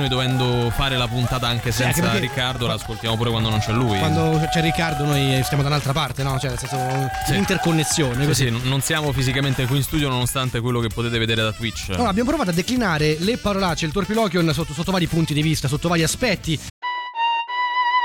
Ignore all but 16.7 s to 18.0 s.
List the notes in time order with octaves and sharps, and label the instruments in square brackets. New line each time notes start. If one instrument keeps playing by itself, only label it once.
[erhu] B5
A#5
B5